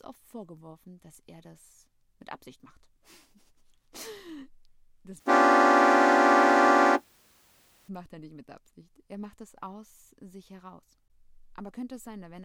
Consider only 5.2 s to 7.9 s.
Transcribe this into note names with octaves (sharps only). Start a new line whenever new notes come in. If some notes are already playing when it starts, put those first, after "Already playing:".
B3 C#4 D4 F4 G4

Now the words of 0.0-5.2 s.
oft vorgeworfen, dass er das mit Absicht macht. das